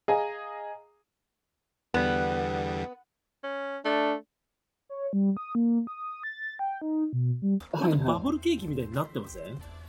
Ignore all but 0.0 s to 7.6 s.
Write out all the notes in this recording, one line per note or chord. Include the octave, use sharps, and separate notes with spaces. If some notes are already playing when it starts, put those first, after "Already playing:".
G#4 D#5 F5 G#5 A#5
E2 D3 G3 B3
C#4
A3 D4
C#5
G3
D#6
A#3
D#6
A6
G5
D#4
B2
G3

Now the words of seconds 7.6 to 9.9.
こはいはいれバブル景気みたいになってません？